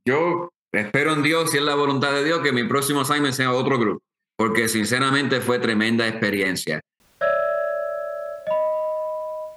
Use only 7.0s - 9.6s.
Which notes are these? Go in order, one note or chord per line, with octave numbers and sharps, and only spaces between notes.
C#5 D5 E5 E6 G#6
D#5 B5